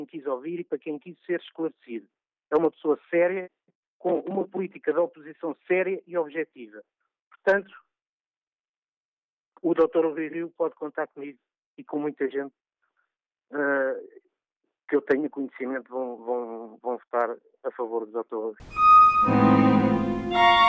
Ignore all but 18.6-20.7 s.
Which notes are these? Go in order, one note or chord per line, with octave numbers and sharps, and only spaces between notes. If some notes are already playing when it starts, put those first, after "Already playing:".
D#6
A2 E3 G#3 B3 C4 D#4
F4
F5 A#5 C#6